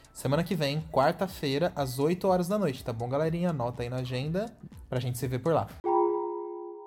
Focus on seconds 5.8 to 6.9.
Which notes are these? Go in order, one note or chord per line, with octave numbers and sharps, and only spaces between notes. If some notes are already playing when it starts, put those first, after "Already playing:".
F4 G#4 G5 A#5 B5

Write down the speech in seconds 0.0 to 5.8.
Semana que vem, quarta-feira, às 8 horas da noite, tá bom, galerinha? Anota aí na agenda pra gente se ver por lá.